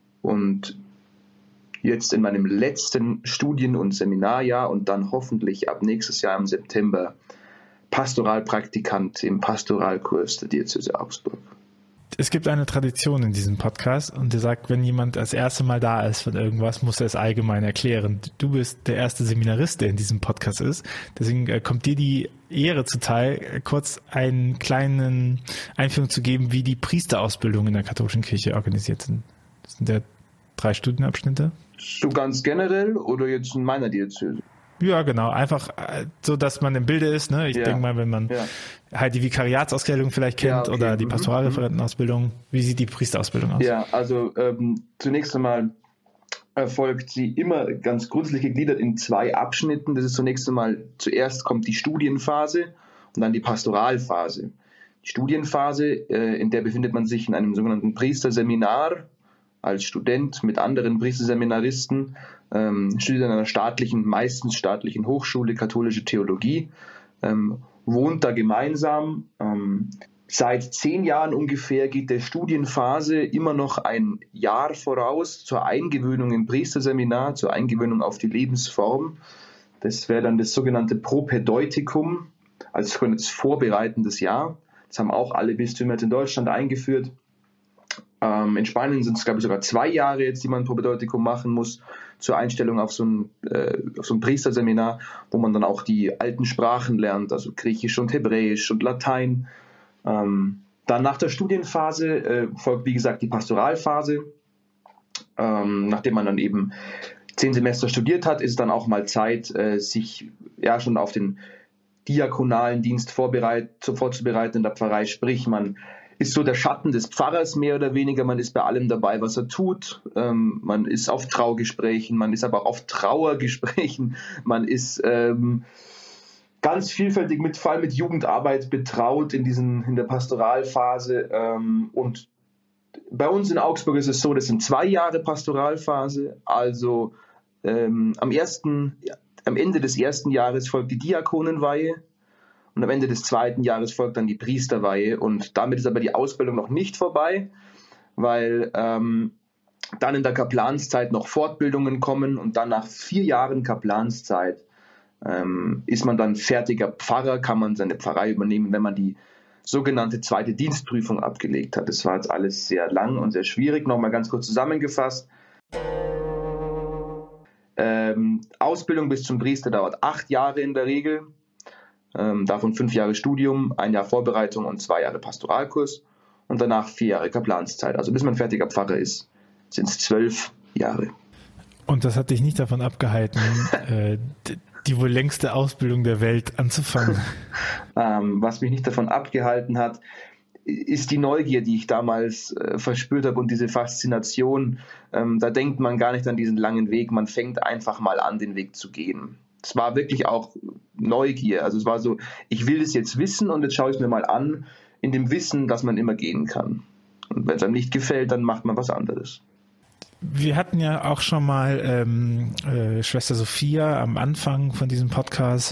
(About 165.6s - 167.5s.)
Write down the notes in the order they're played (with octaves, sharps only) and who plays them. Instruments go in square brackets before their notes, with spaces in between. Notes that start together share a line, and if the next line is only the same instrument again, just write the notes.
[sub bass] E1 [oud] D3 F3 B3 [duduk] D#3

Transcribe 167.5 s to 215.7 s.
Ähm, Ausbildung bis zum Priester dauert acht Jahre in der Regel ähm, davon fünf Jahre Studium, ein Jahr Vorbereitung und zwei Jahre Pastoralkurs und danach vier Jahre Kaplanszeit. Also bis man fertiger Pfarrer ist, sind es zwölf Jahre. Und das hat dich nicht davon abgehalten, äh, die wohl längste Ausbildung der Welt anzufangen? ähm, was mich nicht davon abgehalten hat, ist die Neugier, die ich damals äh, verspürt habe und diese Faszination. Ähm, da denkt man gar nicht an diesen langen Weg, man fängt einfach mal an, den Weg zu gehen es war wirklich auch Neugier. Also es war so, ich will das jetzt wissen und jetzt schaue ich es mir mal an, in dem Wissen, dass man immer gehen kann. Und wenn es einem nicht gefällt, dann macht man was anderes. Wir hatten ja auch schon mal ähm, äh, Schwester Sophia am Anfang von diesem Podcast,